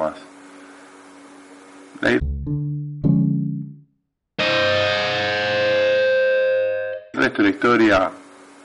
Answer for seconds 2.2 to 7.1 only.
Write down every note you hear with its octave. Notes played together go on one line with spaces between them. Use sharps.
C#2
D3
D3 F3 G#3 C#4
C5 D#5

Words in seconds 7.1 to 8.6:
resto de la historia,